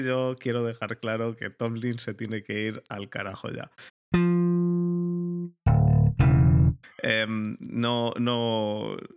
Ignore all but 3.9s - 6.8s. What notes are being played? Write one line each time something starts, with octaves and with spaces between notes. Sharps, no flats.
F3
D1
E1 C#3 E3